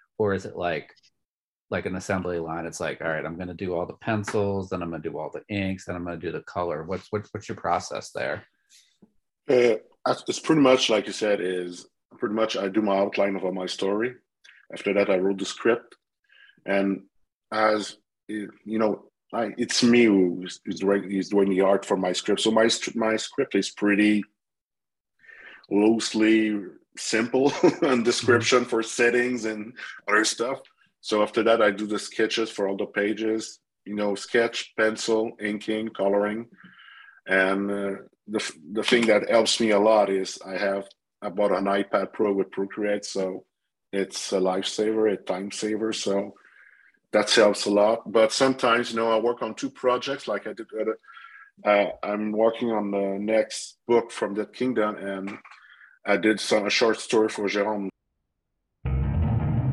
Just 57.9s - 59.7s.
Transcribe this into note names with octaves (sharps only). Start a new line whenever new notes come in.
C2 D#3
C#2 G2
F1 E2 B3
A1 A2 D#3 B3
D#1 G#2 D3 A#3
D2 C3 G#3 D4